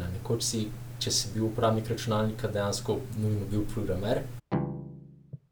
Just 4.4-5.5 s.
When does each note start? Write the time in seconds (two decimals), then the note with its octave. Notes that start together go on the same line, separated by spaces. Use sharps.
4.52 C#2 E3 G3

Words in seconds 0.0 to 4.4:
Ne. Nekoč si, če si bil uporabnik računalnika, dejansko nujno bil programer